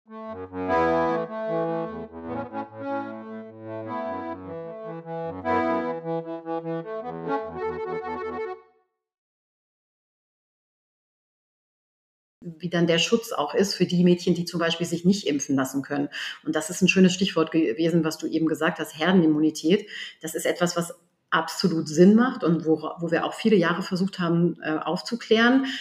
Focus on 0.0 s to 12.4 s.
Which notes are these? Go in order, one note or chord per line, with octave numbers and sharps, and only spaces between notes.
A3
F#2
F#2
E2 B3 E4
E3
A3
A3
E3
A3
E2
E2
A2 B3
C#4
B3
A2
C#4
A2
C#4
A2
A3
A2
A2
A3
A3 B3 E4
F#2
F#2
E3
A3
E3
E3
F#2
F#2 B3 E4
F#2
E3
E3
E3
E3
E3
A3
E2 B3
A3
C#4
E2
F#4
E2 A4
F#4
A4
E2 F#4
A4
E2 F#4
A4
F#4
E2 A4
F#4
A4
F#4